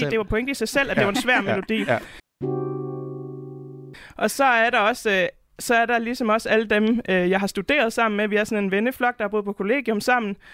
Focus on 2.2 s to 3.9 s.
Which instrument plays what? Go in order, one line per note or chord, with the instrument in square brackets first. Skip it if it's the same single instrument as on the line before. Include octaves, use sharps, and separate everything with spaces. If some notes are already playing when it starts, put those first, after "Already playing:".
[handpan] C#3 C4 D#4 F#4 G4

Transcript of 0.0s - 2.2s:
selv. Det var pointe i sig selv, at det var en svær Ja, melodi. ja.